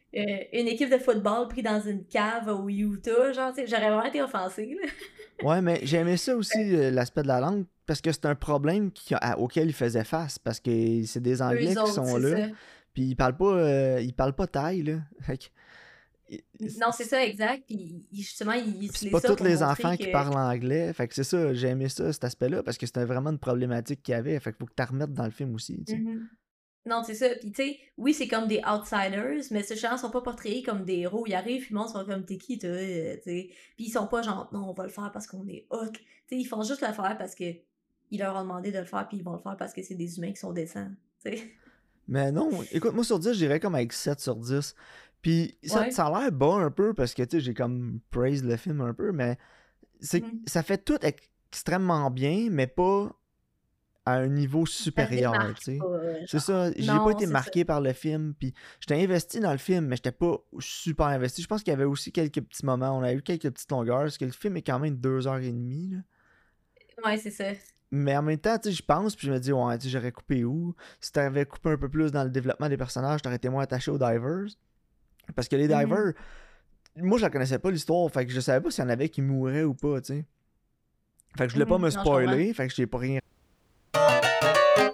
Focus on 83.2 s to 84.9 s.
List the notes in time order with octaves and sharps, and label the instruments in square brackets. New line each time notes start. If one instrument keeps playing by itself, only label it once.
[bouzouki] D#3 D4
B3 D4 E4
A#4 E5 F#5 A5
D#3 A3 D#4 G#5
F#4 B4 C#5 D5
G#3 C4 G4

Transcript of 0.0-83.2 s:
euh, une équipe de football pris dans une cave au Utah, genre, j'aurais vraiment été offensée, là. Ouais, mais j'ai aimé ça aussi, euh, l'aspect de la langue, parce que c'est un problème qui- à- auquel ils faisaient face, parce que c'est des Anglais Eux qui autres, sont là, ça. puis ils parlent pas, euh, ils parlent pas taille, là. Que- Non, c'est ça, exact. Puis ils- justement, ils c'est pas tous les enfants qui que- parlent anglais. Fait que c'est ça, j'ai aimé ça, cet aspect-là, parce que c'était vraiment une problématique qu'il y avait. Fait qu'il faut que tu remettes dans le film aussi. tu sais. Mhm. Non, c'est ça. Puis tu sais, oui, c'est comme des outsiders, mais ces gens sont pas portrayés comme des héros. Ils arrivent, puis monde sont comme t'es qui, toi, euh, tu sais? Puis ils sont pas genre non, on va le faire parce qu'on est hot. Tu sais, ils font juste le faire parce que ils leur ont demandé de le faire, puis ils vont le faire parce que c'est des humains qui sont décents. Tu sais. Mais non, écoute, moi sur 10, je dirais comme avec 7 sur 10. Puis ça, Ouais. ça a l'air bon un peu, parce que tu sais, j'ai comme praise le film un peu, mais c'est Mhm. ça fait tout ex- extrêmement bien, mais pas à un niveau supérieur, tu sais. euh, C'est ça, j'ai pas été marqué par le film, puis j'étais investi dans le film, mais j'étais pas super investi. Je pense qu'il y avait aussi quelques petits moments, on a eu quelques petites longueurs, parce que le film est quand même deux heures et demie, là. Ouais, c'est ça. Mais en même temps, tu sais, je pense, puis je me dis, ouais, tu sais, j'aurais coupé où? Si t'avais coupé un peu plus dans le développement des personnages, t'aurais été moins attaché aux divers. Parce que les Mhm. divers, moi, je la connaissais pas l'histoire, fait que je savais pas s'il y en avait qui mouraient ou pas, tu sais. Fait que je voulais pas Mhm, me non, je spoiler, fait que j'ai pas rien